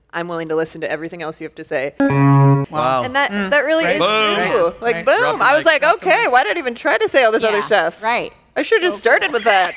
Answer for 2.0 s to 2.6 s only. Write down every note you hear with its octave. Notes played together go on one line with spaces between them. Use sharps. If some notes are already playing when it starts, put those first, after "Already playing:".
Already playing: C#4
C#3